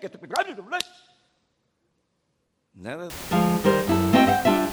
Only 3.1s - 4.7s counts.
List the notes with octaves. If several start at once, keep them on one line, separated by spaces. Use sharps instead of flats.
D2 F3 G#3 F5
D#3 G3 A#4 C5
F#2 E4 A4
A3 C4 F#4 D#5 F5 G5
C5 D#5 E5 F#5 G5
G3 D4 F4 E5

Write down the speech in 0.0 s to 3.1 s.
que te... Nada